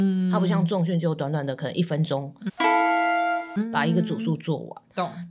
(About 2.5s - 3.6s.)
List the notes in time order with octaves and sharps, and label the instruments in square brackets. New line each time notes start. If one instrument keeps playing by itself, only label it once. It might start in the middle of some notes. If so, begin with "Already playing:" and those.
[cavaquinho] E4 A4 [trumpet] F5